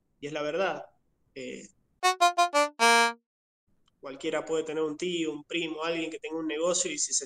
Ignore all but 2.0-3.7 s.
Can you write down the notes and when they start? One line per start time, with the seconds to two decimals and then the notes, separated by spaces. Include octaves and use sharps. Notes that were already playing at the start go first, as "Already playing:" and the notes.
2.04 F#4
2.21 F4
2.38 F4
2.55 D4
2.81 A#3